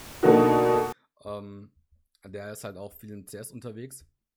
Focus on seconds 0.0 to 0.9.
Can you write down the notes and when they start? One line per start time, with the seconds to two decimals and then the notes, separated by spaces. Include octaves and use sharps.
0.23 B2 D3 A#3 D#4 F#4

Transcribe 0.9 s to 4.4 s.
Ähm, der ist halt auch viel im CS unterwegs.